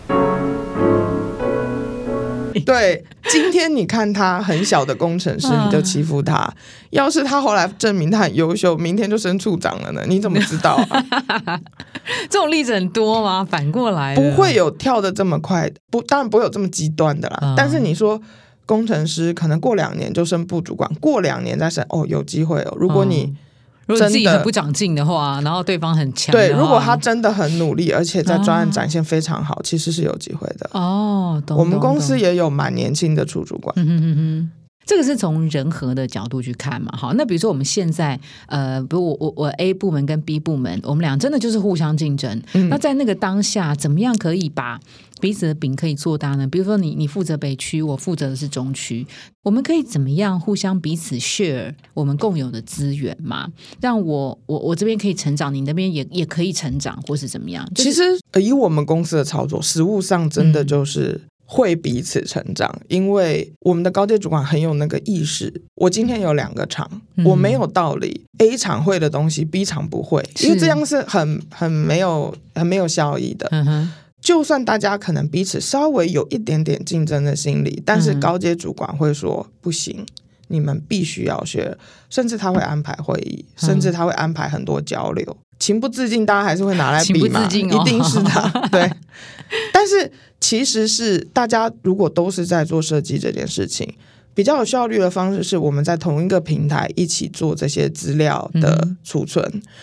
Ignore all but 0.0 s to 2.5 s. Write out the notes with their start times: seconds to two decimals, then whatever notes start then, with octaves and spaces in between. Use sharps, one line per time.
0.09 C#3 F#3 A3 C#4 C#5
0.75 G#2 F3 A3 C#4
1.40 B2 A3 C#4 B4
2.06 B2 A3 C#4